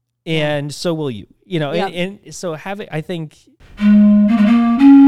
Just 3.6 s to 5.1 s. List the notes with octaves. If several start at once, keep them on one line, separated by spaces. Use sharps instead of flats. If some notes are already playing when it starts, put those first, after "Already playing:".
G#3
A#3
G#3
A#3
C#4